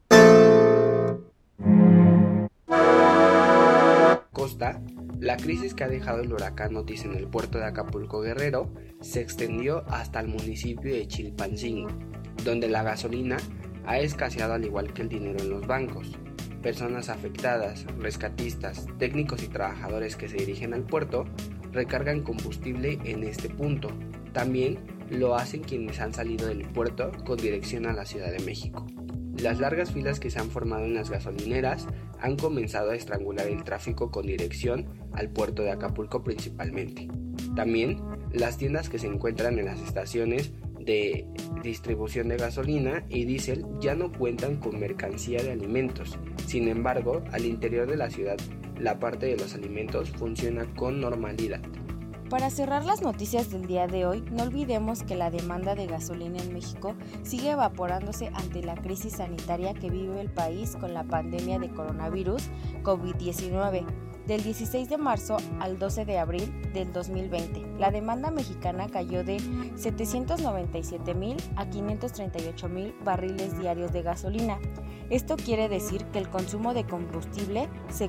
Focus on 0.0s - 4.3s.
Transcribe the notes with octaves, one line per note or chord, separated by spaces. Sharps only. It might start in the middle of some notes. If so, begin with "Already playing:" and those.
A#1 A3 A4 A5
G#2 F3
F#2 E3 B3 E4